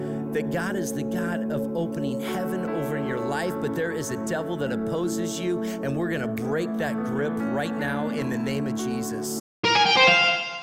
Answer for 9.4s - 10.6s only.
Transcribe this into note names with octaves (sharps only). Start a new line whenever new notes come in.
A#4
G#5
G5
C5
F5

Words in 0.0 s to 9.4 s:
that God is the God of opening heaven over in your life, but there is a devil that opposes you, and we're gonna break that grip right now in the name of Jesus.